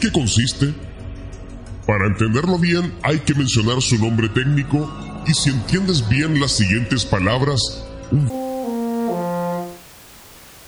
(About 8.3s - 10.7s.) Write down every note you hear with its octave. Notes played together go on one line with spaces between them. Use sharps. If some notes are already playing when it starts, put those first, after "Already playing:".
Already playing: C4
A#3
F3